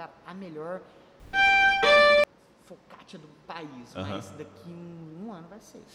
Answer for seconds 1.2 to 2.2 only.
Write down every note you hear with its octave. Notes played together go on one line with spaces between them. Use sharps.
G5
D5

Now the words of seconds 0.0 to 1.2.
cara, a melhor